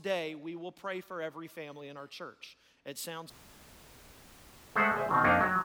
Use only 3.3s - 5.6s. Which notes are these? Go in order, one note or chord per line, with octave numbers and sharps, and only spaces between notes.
G#3 A3 C5 E5 F#5
G#4 C5 D5 E5
B2 D#3 C4
F2 A#3 D4 D#4
F#3